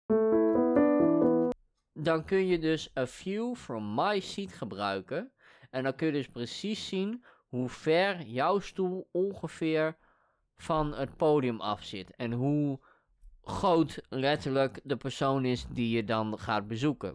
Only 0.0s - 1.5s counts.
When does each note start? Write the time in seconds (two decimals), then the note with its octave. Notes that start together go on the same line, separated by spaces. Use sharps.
0.10 A3
0.32 E4
0.55 B3
0.76 D4
1.00 E3
1.21 B3